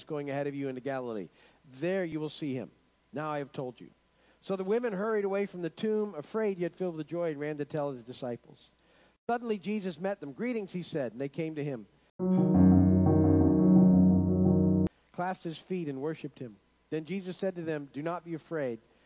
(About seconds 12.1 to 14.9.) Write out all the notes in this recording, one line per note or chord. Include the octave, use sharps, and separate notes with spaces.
F#3
D#3
F#2
F#2
F#3
D#3
F#2
F#2
F#3
D#3
F#2
F#2
F#3
D#3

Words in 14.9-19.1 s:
clasped his feet, and worshipped him. Then Jesus said to them, Do not be afraid.